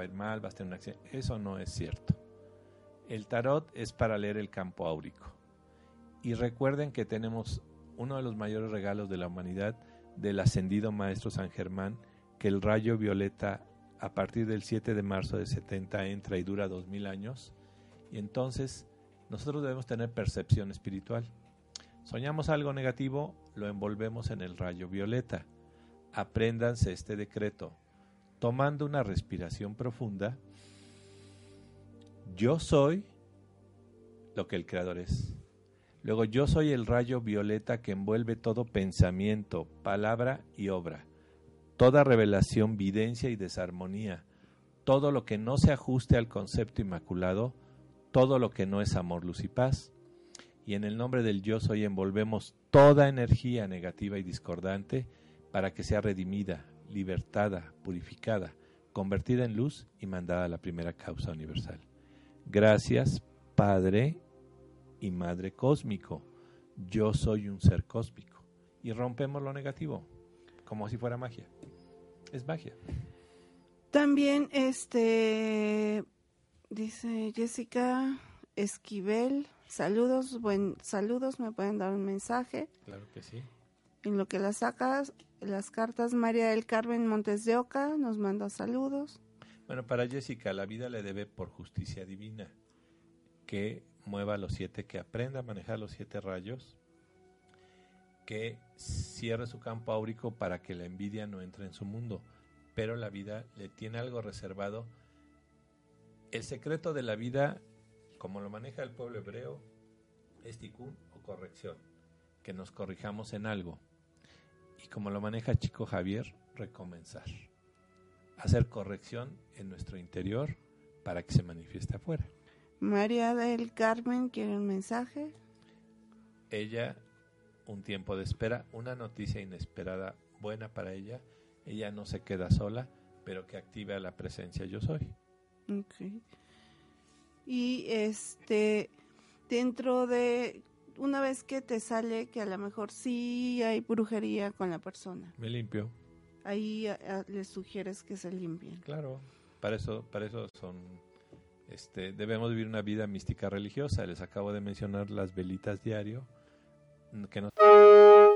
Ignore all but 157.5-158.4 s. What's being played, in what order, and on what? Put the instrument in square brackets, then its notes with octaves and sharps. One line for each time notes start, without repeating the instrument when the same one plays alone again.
[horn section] G#4 D#5